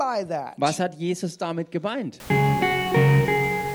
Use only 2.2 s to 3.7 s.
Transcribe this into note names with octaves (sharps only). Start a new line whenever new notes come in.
C#2 C#3 F#3 G#4
F#4
C#2 C#3 F#3 A#4
G#4